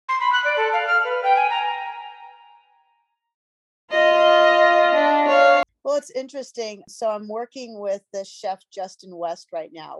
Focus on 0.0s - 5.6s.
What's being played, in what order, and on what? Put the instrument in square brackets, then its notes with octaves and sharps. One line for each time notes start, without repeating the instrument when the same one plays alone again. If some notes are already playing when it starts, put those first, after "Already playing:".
[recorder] C6
B5
F#6
D5
A4
F5
F6
B4
G5
G#5
A#5
[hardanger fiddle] F4 D#5
D4
C#5 F5